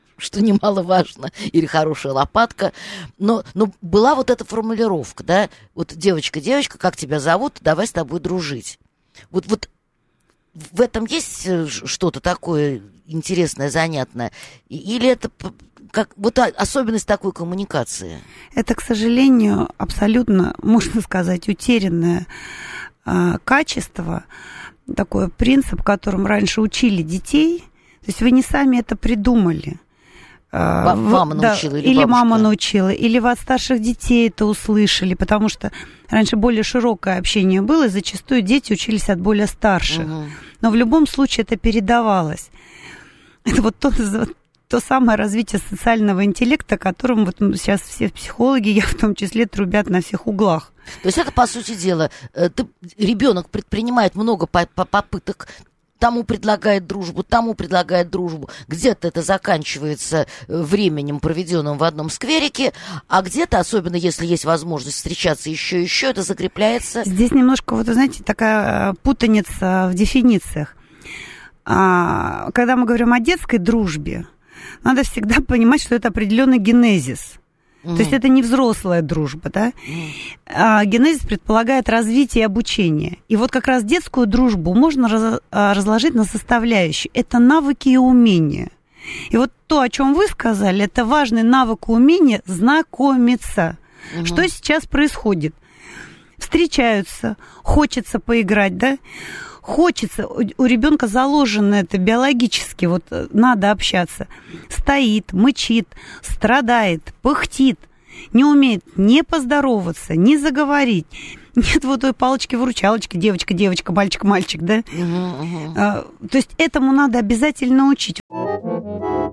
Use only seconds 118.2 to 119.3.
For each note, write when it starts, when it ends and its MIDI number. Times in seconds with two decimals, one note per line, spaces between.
118.33 118.44 47
118.33 118.44 54
118.33 118.44 64
118.33 118.44 81
118.44 118.55 43
118.44 118.55 67
118.44 118.55 68
118.44 118.55 75
118.62 118.77 52
118.62 118.77 53
118.62 118.77 57
118.62 118.77 58
118.81 118.97 42
118.81 118.97 56
119.01 119.25 38
119.01 119.25 44
119.01 119.25 64
119.01 119.25 66
119.01 119.25 68
119.01 119.25 76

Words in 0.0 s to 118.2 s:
что немаловажно, или хорошая лопатка. Но, но была вот эта формулировка, да, вот девочка, девочка, как тебя зовут, давай с тобой дружить. Вот, вот в этом есть э, что-то такое интересное, занятное? Или это как, вот особенность такой коммуникации? Это, к сожалению, абсолютно, можно сказать, утерянное э, качество, такой принцип, которым раньше учили детей. То есть вы не сами это придумали. А, мама научила да, или, или бабушка? мама научила, или вы от старших детей это услышали, потому что раньше более широкое общение было, и зачастую дети учились от более старших. Угу. Но в любом случае это передавалось. Это вот то, то самое развитие социального интеллекта, которым вот сейчас все психологи, я в том числе, трубят на всех углах. То есть это, по сути дела, э, ты, ребенок предпринимает много попыток тому предлагает дружбу, тому предлагает дружбу. Где-то это заканчивается э, временем, проведенным в одном скверике, а где-то, особенно если есть возможность встречаться еще и еще, это закрепляется. Здесь немножко, вот, знаете, такая э, путаница в дефинициях. А, когда мы говорим о детской дружбе, надо всегда понимать, что это определенный генезис– Mm. То есть это не взрослая дружба, да? А, генезис предполагает развитие и обучение. И вот как раз детскую дружбу можно раз, а, разложить на составляющие. Это навыки и умения. И вот то, о чем вы сказали, это важный навык и умение знакомиться. Mm-hmm. Что сейчас происходит? Встречаются, хочется поиграть, да? Хочется, у ребенка заложено это биологически, вот э, надо общаться. Стоит, мычит, страдает, пыхтит, не умеет не поздороваться, не заговорить. Нет вот той палочки-выручалочки, девочка, девочка, мальчик, мальчик, да? Uh-huh, uh-huh. А, то есть этому надо обязательно учить.